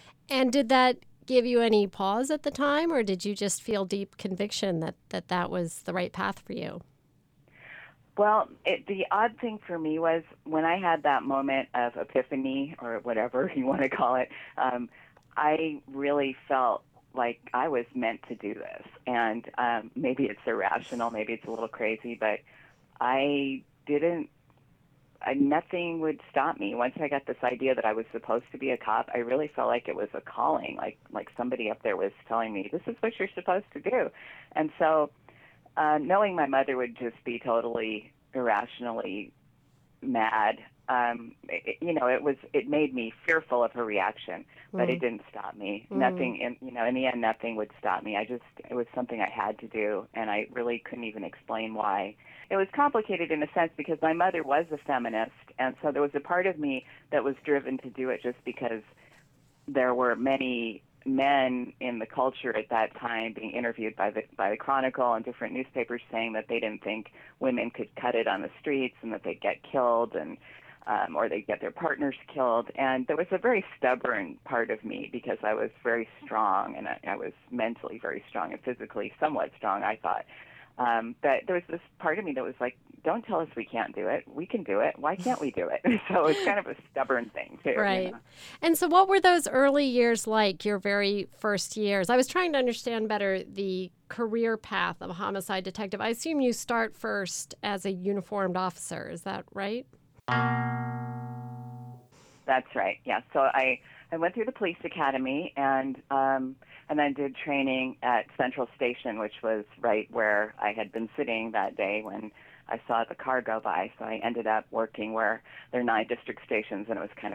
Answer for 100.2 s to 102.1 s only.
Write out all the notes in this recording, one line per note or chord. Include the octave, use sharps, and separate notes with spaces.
B2 A#3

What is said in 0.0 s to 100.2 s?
And did that give you any pause at the time, or did you just feel deep conviction that that, that was the right path for you? Well, it, the odd thing for me was when I had that moment of epiphany, or whatever you want to call it, um, I really felt like I was meant to do this. And um, maybe it's irrational, maybe it's a little crazy, but I didn't. I, nothing would stop me once I got this idea that I was supposed to be a cop. I really felt like it was a calling, like like somebody up there was telling me, "This is what you're supposed to do." And so, uh, knowing my mother would just be totally irrationally mad um, it, you know, it was it made me fearful of her reaction, but mm. it didn't stop me. Mm. Nothing, in, you know, in the end, nothing would stop me. I just it was something I had to do, and I really couldn't even explain why. It was complicated in a sense because my mother was a feminist, and so there was a part of me that was driven to do it just because there were many men in the culture at that time being interviewed by the by the Chronicle and different newspapers saying that they didn't think women could cut it on the streets and that they'd get killed and um, or they'd get their partners killed. And there was a very stubborn part of me because I was very strong and I, I was mentally very strong and physically somewhat strong, I thought. Um, that there was this part of me that was like, don't tell us we can't do it. We can do it. Why can't we do it? so it's kind of a stubborn thing, too. Right. You know? And so, what were those early years like, your very first years? I was trying to understand better the career path of a homicide detective. I assume you start first as a uniformed officer. Is that right?